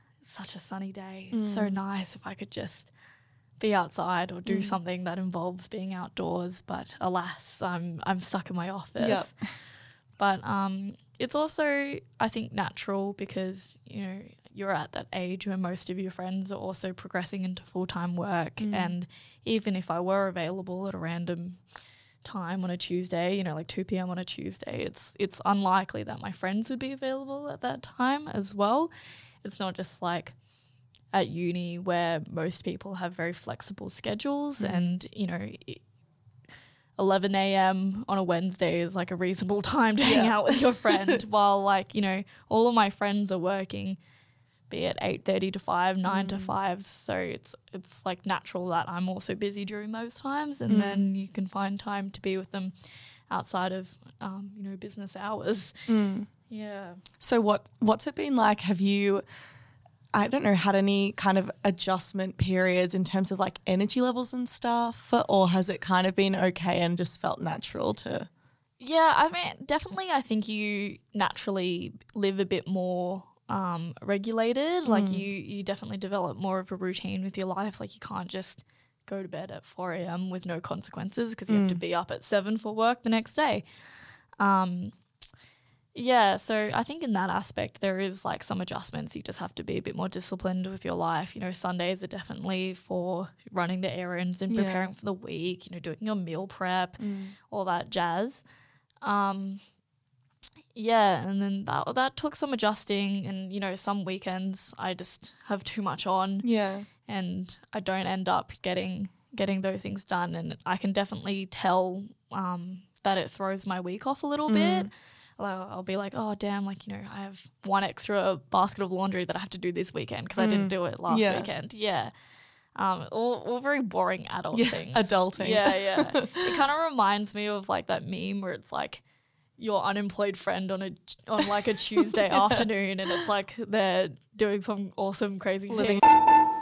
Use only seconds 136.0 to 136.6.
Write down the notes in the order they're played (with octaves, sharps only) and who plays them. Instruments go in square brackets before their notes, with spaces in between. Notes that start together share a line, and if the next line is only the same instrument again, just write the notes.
[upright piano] A5
A5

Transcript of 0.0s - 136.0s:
it's such a sunny day. It's so nice if I could just be outside or do something that involves being outdoors. But alas, I'm I'm stuck in my office. Yep. But um, it's also, I think, natural because, you know, you're at that age where most of your friends are also progressing into full time work. Mm. And even if I were available at a random time on a Tuesday, you know, like 2 p.m. on a Tuesday, it's it's unlikely that my friends would be available at that time as well. It's not just like at uni where most people have very flexible schedules mm-hmm. and, you know, 11 a.m. on a Wednesday is like a reasonable time to hang out with your friend while like, you know, all of my friends are working be it 8:30 to 5, 9 to mm. 5. So it's it's like natural that I'm also busy during those times and mm. then you can find time to be with them outside of um, you know, business hours. Mm. Yeah. So what what's it been like? Have you I don't know, had any kind of adjustment periods in terms of like energy levels and stuff? Or has it kind of been okay and just felt natural to Yeah, I mean, definitely, I think you naturally live a bit more um, regulated. Like you, you definitely develop more of a routine with your life. Like you can't just go to bed at four a.m. with no consequences because you have to be up at seven for work the next day. Um, yeah, so I think in that aspect there is like some adjustments. You just have to be a bit more disciplined with your life. You know, Sundays are definitely for running the errands and Yeah. preparing for the week. You know, doing your meal prep, all that jazz. Um, yeah, and then that that took some adjusting, and you know, some weekends I just have too much on, Yeah. and I don't end up getting getting those things done, and I can definitely tell um, that it throws my week off a little bit. I'll, I'll be like, oh damn, like you know, I have one extra basket of laundry that I have to do this weekend because I didn't do it last Yeah. weekend. Yeah. Um, all, all very boring adult Yeah, things. adulting. Yeah, yeah. it kind of reminds me of like that meme where it's like your unemployed friend on a on like a Tuesday afternoon, and it's like they're doing some awesome, crazy Living thing.